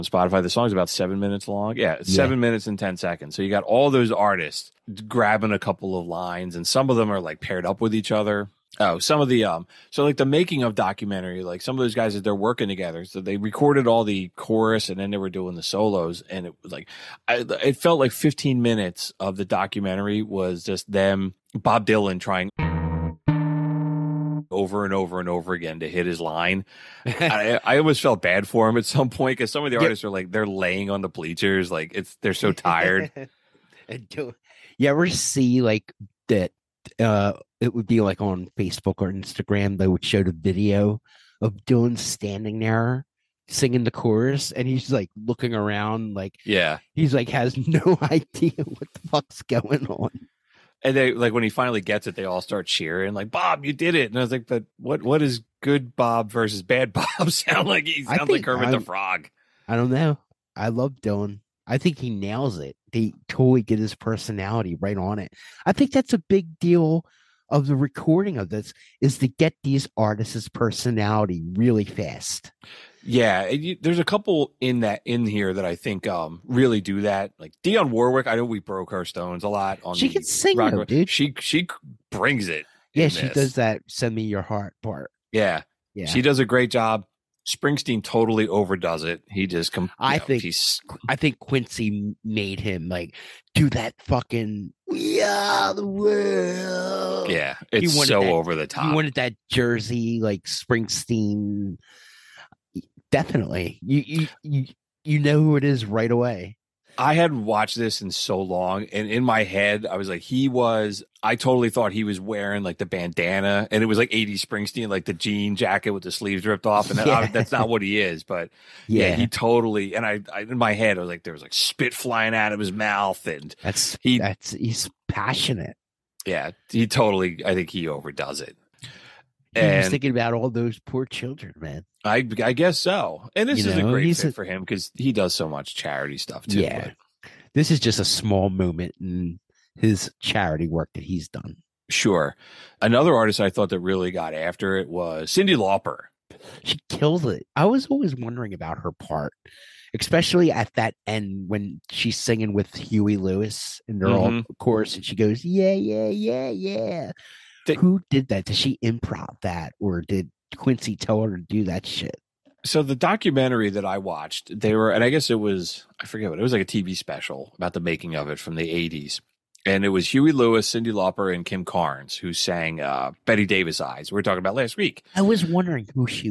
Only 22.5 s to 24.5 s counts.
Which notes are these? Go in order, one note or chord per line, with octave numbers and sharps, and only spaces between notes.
E2 D#3
D#3 D4